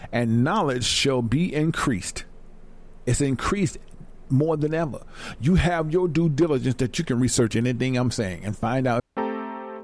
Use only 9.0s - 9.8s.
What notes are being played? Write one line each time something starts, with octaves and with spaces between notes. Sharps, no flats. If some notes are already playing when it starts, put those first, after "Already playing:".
A3 C4 G4 A4 A#5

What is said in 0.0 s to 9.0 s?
and knowledge shall be increased. It's increased more than ever. You have your due diligence that you can research anything I'm saying and find out